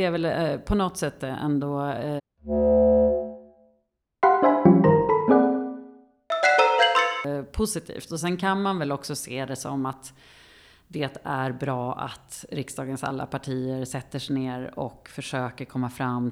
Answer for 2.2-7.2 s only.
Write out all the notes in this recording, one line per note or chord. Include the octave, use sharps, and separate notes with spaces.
D2
G4 F5 F#5 B5 C6
D4 C5 E5 G#5 B5
F3 G3 C#4 F4 G4
G1 D#3 A#4 C5 A#5
A4 B5
A#3 C4 G#4 D5 F#5
E5 E6
D5 F#5 F#6 B6 C7 E7
A4 C5 A#5 E6 E7
B4 F5 G6 G#6 C7 F#7
C6 E6 A6 C#7